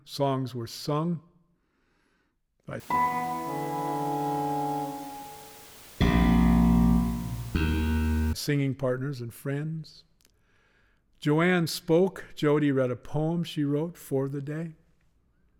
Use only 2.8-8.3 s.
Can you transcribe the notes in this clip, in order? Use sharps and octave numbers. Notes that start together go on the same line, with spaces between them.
E3 B3 B5
D3 C#4
A#1 C3
D#2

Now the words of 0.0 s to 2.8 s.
songs were sung by